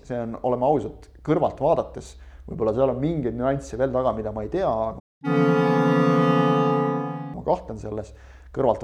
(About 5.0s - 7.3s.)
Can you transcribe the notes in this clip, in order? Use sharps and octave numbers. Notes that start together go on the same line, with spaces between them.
D3 E3 F3 A#3 B3 C#4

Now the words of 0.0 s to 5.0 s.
see on, oleme ausad, kõrvalt vaadates, võib-olla seal on mingeid nüansse veel taga, mida ma ei tea, aga